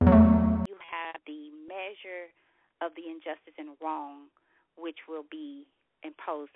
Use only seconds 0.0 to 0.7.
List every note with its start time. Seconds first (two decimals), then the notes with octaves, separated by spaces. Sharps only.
0.01 E2
0.07 F#3
0.12 A3